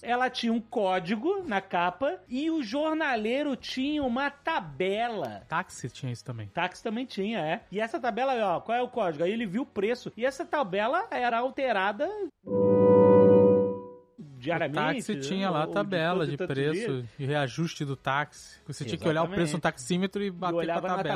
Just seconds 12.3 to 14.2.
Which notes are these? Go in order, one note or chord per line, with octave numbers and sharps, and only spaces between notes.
A1 G2 F#3 D#4 B4